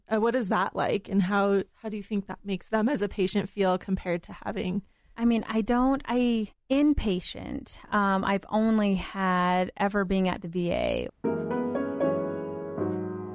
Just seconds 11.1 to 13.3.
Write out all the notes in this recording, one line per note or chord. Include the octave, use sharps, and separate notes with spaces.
F#2 E3 G#3 A#3 A#4
B3 B4
C#4 C#5
F#2 E3 G#3 C#4 C#5
G#2 F#3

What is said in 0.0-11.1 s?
Uh, what is that like, and how how do you think that makes them as a patient feel compared to having I mean, I don't, I, inpatient, um, I've only had ever being at the VA